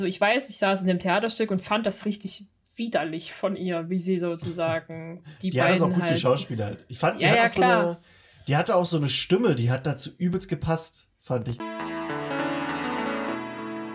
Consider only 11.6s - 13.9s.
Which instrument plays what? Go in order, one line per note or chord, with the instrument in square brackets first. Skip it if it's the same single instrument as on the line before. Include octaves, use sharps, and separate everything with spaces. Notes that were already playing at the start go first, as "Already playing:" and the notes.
Already playing: [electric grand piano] A3 E4
E2
D3
C#4
E2 D4
C#4
E2
B3
A3
C#4
B2 E4
A3